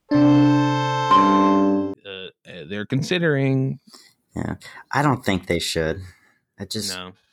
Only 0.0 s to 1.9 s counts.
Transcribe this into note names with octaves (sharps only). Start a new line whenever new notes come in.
C3 D4 A4 C5
G2 C#4 C6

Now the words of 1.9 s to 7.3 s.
Uh, uh, they're considering. Yeah. I don't think they should. I just no,